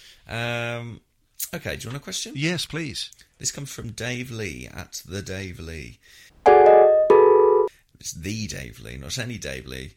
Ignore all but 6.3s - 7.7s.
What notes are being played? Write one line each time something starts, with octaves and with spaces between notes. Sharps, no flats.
F#4 G#4 A4 D5 F#5 G#5
D#5
F#4 G#4 A4 B4 B5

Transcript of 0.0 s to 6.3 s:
Um, okay, do you want a question? Yes, please. This comes from Dave Lee at the Dave Lee.